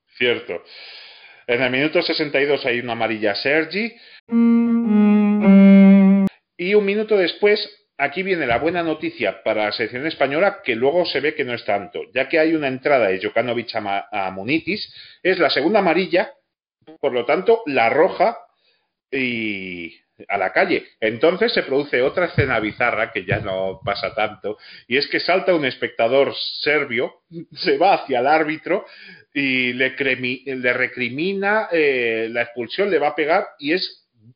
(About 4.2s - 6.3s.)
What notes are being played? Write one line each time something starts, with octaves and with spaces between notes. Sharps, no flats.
A#3
G#3
G3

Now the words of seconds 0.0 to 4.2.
Cierto. En el minuto 62 hay una amarilla Sergi